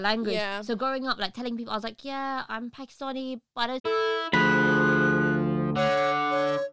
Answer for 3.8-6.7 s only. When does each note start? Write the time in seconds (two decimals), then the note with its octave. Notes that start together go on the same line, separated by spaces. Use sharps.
3.85 E4 A4
4.33 D2 F3 G#4 B5 F#6
5.76 D3 C#5 F#5
6.30 C#5